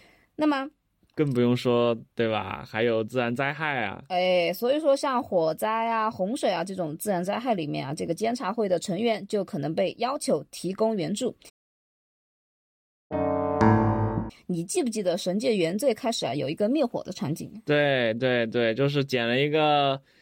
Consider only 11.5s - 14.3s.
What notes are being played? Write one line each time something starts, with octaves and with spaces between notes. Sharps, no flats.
F#2 D3 D#4
G#1 A2 A#5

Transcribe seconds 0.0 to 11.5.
那么。更不用说，对吧？还有自然灾害啊，哎，所以说像火灾啊、洪水啊这种自然灾害里面啊，这个监察会的成员就可能被要求提供援助。